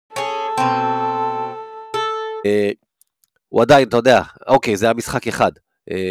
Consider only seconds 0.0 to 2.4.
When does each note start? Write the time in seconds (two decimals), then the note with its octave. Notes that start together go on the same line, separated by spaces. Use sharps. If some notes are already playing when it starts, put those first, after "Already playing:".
0.16 C#4 G#4 A4
0.58 B2 C4
1.94 A4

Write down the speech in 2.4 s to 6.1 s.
הוא עדיין, אתה יודע, אוקיי, זה היה משחק אחד.